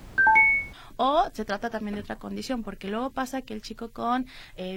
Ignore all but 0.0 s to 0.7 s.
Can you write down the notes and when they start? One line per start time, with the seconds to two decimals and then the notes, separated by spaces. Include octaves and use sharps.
0.18 G6
0.27 A5
0.35 C#7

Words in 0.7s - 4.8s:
o se trata también de otra condición, porque luego pasa que el chico con eh,